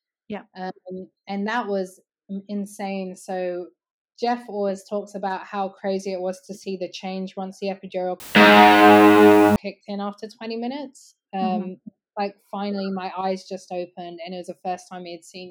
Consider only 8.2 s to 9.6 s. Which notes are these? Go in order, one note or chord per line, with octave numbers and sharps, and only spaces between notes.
G#2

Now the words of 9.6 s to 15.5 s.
kicked in after 20 minutes. Um, mm-hmm. Like finally, my eyes just opened, and it was the first time he had seen